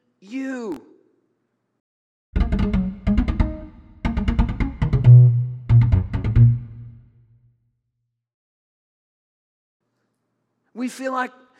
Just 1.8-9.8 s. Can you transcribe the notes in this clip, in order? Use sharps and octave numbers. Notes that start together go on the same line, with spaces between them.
G#3
A#3
G#3
A#3
G#3
F#3
G#3
B3
D#4
D#4
A#3
G#3
A#3
A#3
B3
C#4
D#3
C#3
B2
A#2
F#2
F#2
F#2
G#2
A#2